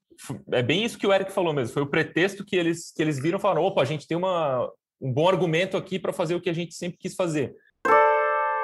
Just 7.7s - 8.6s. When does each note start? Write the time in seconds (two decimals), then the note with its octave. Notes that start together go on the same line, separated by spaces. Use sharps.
7.85 C5
7.88 A4
7.91 D5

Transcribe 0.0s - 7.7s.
é bem isso que o Eric falou mesmo. Foi o pretexto que eles que eles viram, falaram: opa, a gente tem uma, um bom argumento aqui para fazer o que a gente sempre quis fazer.